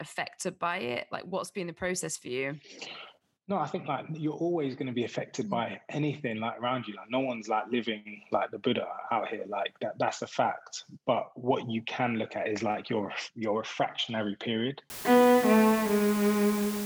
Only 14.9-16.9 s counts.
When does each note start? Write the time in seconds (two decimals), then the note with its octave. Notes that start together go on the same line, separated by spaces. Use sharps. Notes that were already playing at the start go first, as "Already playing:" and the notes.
15.06 B3
15.47 A3
15.89 G#3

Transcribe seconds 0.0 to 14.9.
affected by it? Like, what's been the process for you? No, I think like you're always going to be affected by anything like around you. Like no one's like living like the Buddha out here. Like that, that's a fact. But what you can look at is like your your fractionary period.